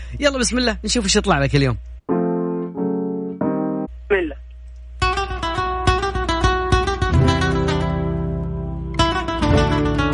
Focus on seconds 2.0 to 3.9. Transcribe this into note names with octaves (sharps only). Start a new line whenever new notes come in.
F3 A3 C4 F4
C#3 F#3 A3
D#3 G3 C4